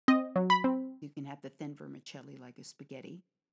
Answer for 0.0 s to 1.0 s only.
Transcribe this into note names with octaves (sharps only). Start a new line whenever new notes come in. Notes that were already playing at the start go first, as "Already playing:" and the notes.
C4 D#5
F#3
B5
C4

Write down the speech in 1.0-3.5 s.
You can have the thin vermicelli like a spaghetti,